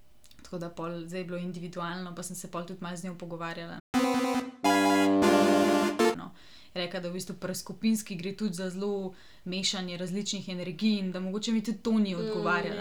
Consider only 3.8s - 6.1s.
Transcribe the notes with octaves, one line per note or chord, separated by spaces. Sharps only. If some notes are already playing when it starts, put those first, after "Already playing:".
B3 C4
G2 F5 G#5 B5
G#3 D4 F4
A#3 F4 A4